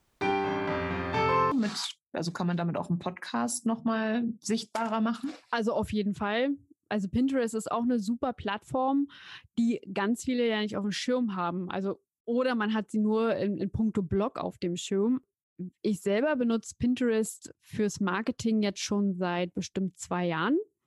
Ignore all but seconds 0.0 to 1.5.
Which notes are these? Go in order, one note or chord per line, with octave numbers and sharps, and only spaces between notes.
G2 G4 G5
A1
F2
F3
C3 A4 A5
C5 C6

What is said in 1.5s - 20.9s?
Mit, also kann man damit auch einen Podcast nochmal sichtbarer machen? Also auf jeden Fall. Also Pinterest ist auch eine super Plattform, die ganz viele ja nicht auf dem Schirm haben. Also oder man hat sie nur in, in puncto Blog auf dem Schirm. Ich selber benutze Pinterest fürs Marketing jetzt schon seit bestimmt zwei Jahren.